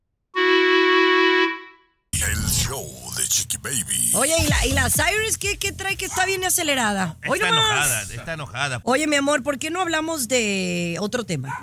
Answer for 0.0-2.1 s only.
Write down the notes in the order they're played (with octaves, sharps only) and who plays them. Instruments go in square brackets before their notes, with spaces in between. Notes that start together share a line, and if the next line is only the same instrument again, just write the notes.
[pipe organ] E4 F#4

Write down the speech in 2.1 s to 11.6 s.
El show de Chiqui Baby. Oye, ¿y la, y la Cyrus qué, qué trae que está bien acelerada? Hoy Está nomás. enojada, está enojada. Oye, mi amor, ¿por qué no hablamos de otro tema?